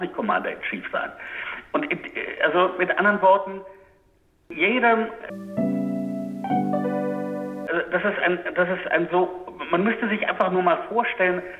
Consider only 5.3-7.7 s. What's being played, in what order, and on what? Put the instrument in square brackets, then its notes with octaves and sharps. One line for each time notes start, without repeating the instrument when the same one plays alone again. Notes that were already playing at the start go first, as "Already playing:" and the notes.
Already playing: [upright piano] A2 G3 [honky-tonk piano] D5
[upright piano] C#3 G3 B3 [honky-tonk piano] E5
[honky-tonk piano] G5
[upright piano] D3 G3 B3 [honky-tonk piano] F#5
[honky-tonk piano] D5
B4